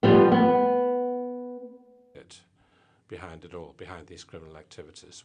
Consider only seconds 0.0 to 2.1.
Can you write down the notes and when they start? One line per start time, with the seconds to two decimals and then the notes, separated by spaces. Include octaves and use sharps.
0.03 F3 G3 B3
0.32 B3